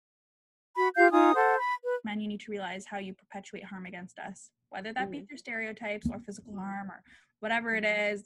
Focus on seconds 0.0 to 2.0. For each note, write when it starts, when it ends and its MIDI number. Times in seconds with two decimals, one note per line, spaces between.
0.76 0.89 66
0.76 0.89 83
0.97 1.11 65
0.97 1.11 67
0.97 1.11 77
0.97 1.11 91
1.12 1.34 63
1.12 1.34 65
1.12 1.34 80
1.12 1.34 87
1.34 1.56 69
1.34 1.56 72
1.34 1.56 78
1.58 1.74 83
1.82 1.95 71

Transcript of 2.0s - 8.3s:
men you need to realize how you perpetuate harm against us, whether that be Mhm. through stereotypes or physical harm or whatever it is.